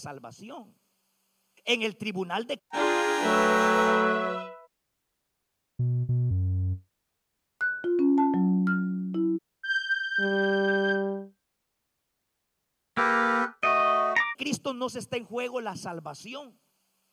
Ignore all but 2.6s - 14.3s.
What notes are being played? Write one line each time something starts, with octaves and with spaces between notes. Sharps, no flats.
D4 F4 G#4 G5 G#5 A#5
F#3 A3 B4 E5
B2
B2
F#2
F#6
F4
C#4
A5
F#3
F6
E4
G6
G3
A#3 G4 A4 B4
A3 F#4 D#5
A#5 D6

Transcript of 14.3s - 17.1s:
Cristo no se está en juego la salvación.